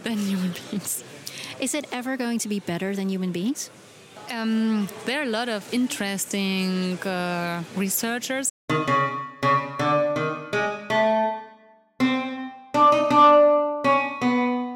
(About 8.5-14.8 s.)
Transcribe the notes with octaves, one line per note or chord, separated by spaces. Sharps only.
D#3
C#3
C#3
D3
D#3
G#3
A3
C4
D4
D#4
D4
C#4
B3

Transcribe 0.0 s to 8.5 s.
than human beings. Is it ever going to be better than human beings? Um, there are a lot of interesting uh, researchers